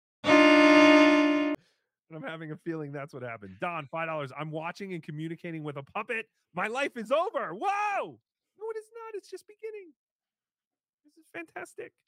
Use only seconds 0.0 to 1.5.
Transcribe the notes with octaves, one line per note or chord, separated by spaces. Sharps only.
D4 D#4 F4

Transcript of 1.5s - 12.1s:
And I'm having a feeling that's what happened. Don, five dollars. I'm watching and communicating with a puppet. My life is over. Whoa! No, it is not. It's just beginning. This is fantastic.